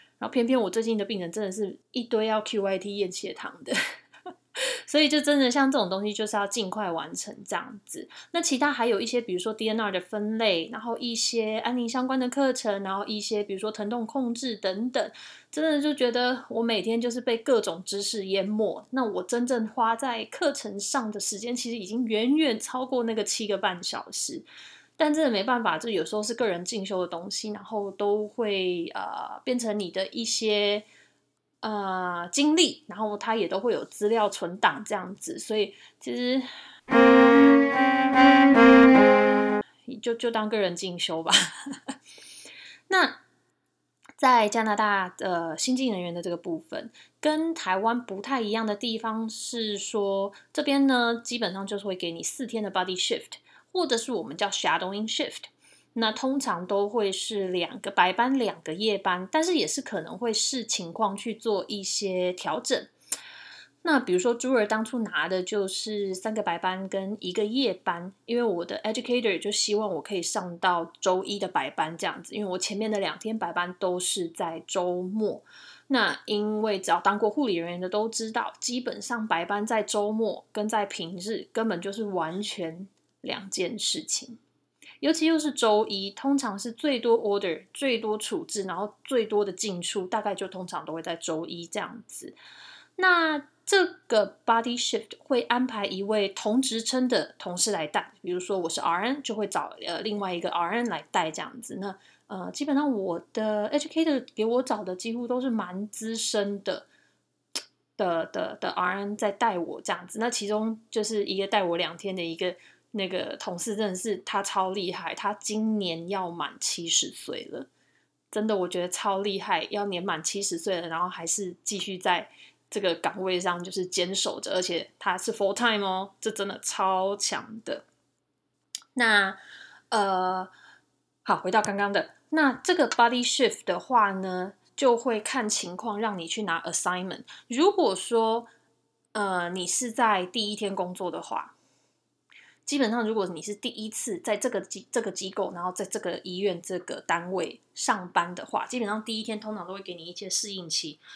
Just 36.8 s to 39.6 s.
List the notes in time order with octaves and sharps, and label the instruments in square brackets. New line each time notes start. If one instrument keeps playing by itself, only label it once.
[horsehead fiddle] A#3 [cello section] C4
[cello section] C#4
[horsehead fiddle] C4
[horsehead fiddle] C4 [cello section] C#4
[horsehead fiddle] A#3 [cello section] C4
[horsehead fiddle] G#3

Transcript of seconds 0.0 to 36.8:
然后，偏偏我最近的病人真的是一堆要 QYT 验血糖的。所以就真的像这种东西，就是要尽快完成这样子。那其他还有一些，比如说 DNR 的分类，然后一些安宁相关的课程，然后一些比如说疼痛控制等等，真的就觉得我每天就是被各种知识淹没。那我真正花在课程上的时间，其实已经远远超过那个七个半小时。但真的没办法，这有时候是个人进修的东西，然后都会呃变成你的一些。呃，经历，然后他也都会有资料存档这样子，所以其实